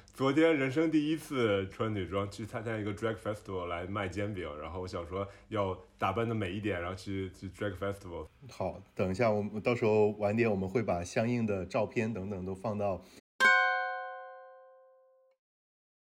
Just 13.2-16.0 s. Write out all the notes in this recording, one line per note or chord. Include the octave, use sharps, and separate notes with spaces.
C5 F#5